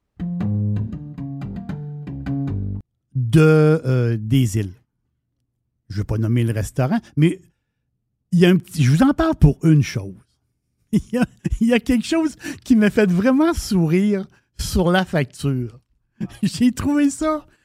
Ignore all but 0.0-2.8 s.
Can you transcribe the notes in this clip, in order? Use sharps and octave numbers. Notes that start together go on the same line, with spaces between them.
F3
G#2
D1
D3
C#3
G1
A#3
D3
C#2
C#3
G1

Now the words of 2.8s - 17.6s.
de, euh, des îles. Je ne vais pas nommer le restaurant, mais il y a un petit, je vous en parle pour une chose. Il y a quelque chose qui m'a fait vraiment sourire sur la facture. J'ai trouvé ça